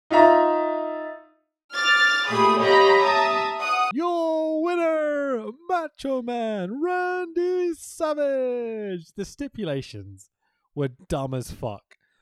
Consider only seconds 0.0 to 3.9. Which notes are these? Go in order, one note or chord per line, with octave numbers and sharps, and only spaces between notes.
D#4 F4 E5 A#5
D6 F6 A6
A#2 A3 G4 G#4 B5 D#6
G4 C#5 D#5 F5 A#5 B5
E5 A5 A#5 D#6
F#5 D#6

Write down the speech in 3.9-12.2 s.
Your winner, Macho Man Randy Savage. The stipulations were dumb as fuck.